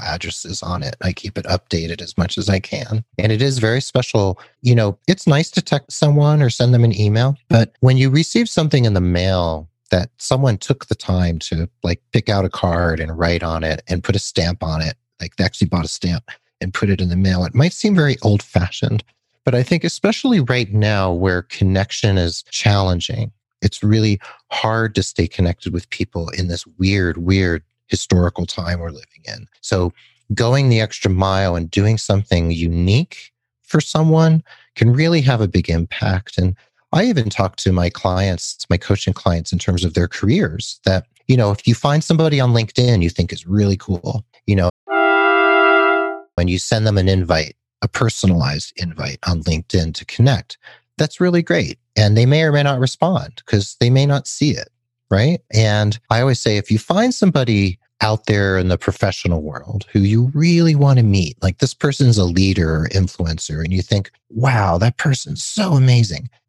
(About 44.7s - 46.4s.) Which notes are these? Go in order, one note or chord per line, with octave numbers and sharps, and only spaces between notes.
E4 G4 E5 F5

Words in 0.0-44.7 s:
addresses on it. I keep it updated as much as I can. And it is very special. You know, it's nice to text someone or send them an email, but when you receive something in the mail that someone took the time to like pick out a card and write on it and put a stamp on it, like they actually bought a stamp and put it in the mail, it might seem very old fashioned. But I think, especially right now where connection is challenging, it's really hard to stay connected with people in this weird, weird historical time we're living in. So going the extra mile and doing something unique for someone can really have a big impact. And I even talk to my clients, my coaching clients, in terms of their careers that, you know, if you find somebody on LinkedIn you think is really cool, you know,